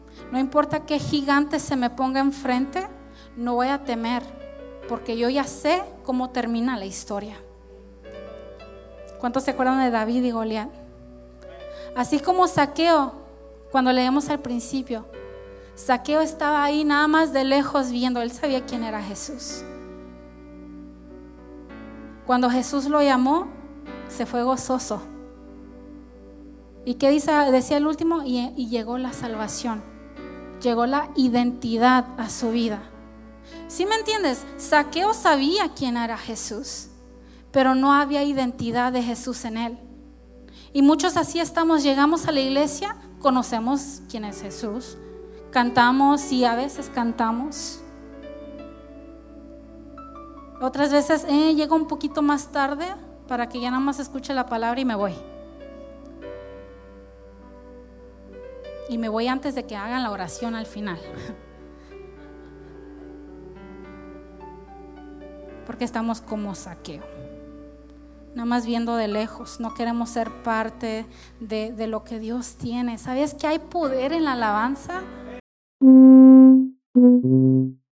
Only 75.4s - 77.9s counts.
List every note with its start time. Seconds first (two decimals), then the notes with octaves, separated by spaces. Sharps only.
75.83 C4
76.96 B3
77.24 C3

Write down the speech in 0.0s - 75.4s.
No importa qué gigante se me ponga enfrente, no voy a temer, porque yo ya sé cómo termina la historia. ¿Cuántos se acuerdan de David y Goliat? Así como Saqueo, cuando leemos al principio, Saqueo estaba ahí nada más de lejos viendo, él sabía quién era Jesús. Cuando Jesús lo llamó, se fue gozoso. ¿Y qué dice, decía el último? y llegó la salvación. llegó la identidad a su vida. ¿Sí me entiendes? Saqueo sabía quién era Jesús, pero no había identidad de Jesús en él. Y muchos así estamos, llegamos a la iglesia, conocemos quién es Jesús, cantamos y a veces cantamos. Otras veces eh, llego un poquito más tarde para que ya nada más escuche la palabra y me voy. Y me voy antes de que hagan la oración al final. Porque estamos como saqueo. Nada más viendo de lejos. No queremos ser parte de, de lo que Dios tiene. ¿Sabías que hay poder en la alabanza?